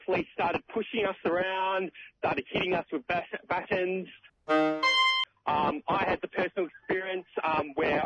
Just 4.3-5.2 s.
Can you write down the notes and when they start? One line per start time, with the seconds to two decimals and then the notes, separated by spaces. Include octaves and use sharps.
4.48 D#3
4.83 C6